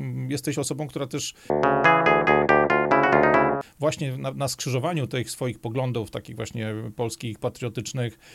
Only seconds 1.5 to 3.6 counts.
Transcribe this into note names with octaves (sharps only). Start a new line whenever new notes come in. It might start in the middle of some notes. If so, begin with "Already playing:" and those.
Already playing: D2
C#3
E3 G#4
D2 G#4
D2 G#4
D2 G4
D2 F4
C#3 E4
F#4
D2 F4
D#4
C#3 E4